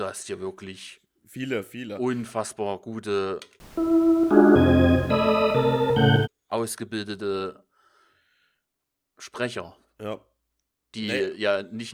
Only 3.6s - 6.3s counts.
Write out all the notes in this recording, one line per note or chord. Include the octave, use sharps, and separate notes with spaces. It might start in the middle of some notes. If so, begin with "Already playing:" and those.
E4
G#3 D4 D#4 F4 F#4 G#4
F2 C3 C4 D#5 G#6
A3 D5 D#5 B5 D#6 E6
C3 A#4 A5
A2 C#3 A3 F#5 G6